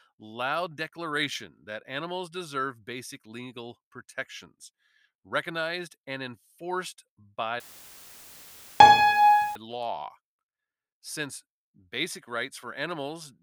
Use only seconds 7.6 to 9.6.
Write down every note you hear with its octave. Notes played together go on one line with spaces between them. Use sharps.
G#5